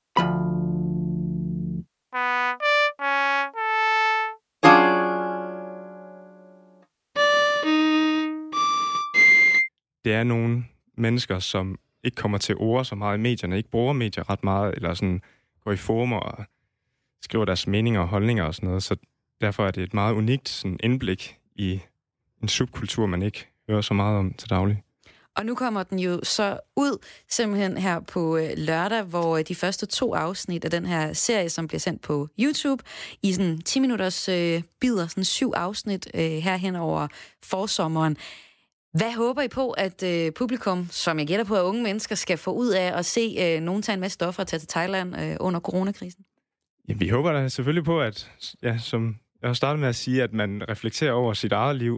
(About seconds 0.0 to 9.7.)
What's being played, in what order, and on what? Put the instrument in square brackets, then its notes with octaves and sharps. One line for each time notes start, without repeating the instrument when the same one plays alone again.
[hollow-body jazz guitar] D2 F3 B5
[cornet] B3
D5
C#4
A4
[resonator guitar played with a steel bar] F#3 C#4 D4 F4 G#4 C#5
[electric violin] D5
D#4
D6
C7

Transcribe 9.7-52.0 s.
det er nogle mennesker, som ikke kommer til ord så meget i medierne, ikke bruger medier ret meget, eller sådan går i former og skriver deres meninger og holdninger og sådan noget, så derfor er det et meget unikt sådan, indblik i en subkultur, man ikke hører så meget om til daglig. Og nu kommer den jo så ud simpelthen her på øh, lørdag, hvor øh, de første to afsnit af den her serie, som bliver sendt på YouTube, i sådan 10 minutters øh, bider, sådan syv afsnit øh, herhen over forsommeren. Hvad håber I på, at øh, publikum, som jeg gætter på, at unge mennesker skal få ud af at se øh, nogen tage en masse stoffer og tage til Thailand øh, under coronakrisen? Ja, vi håber da selvfølgelig på, at ja, som jeg har startet med at sige, at man reflekterer over sit eget liv,